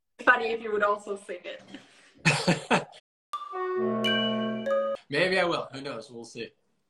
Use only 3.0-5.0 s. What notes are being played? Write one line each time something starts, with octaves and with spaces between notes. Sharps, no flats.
D6
F#4
C2 B2 A3
G6 D7 F#7
C#5 D#6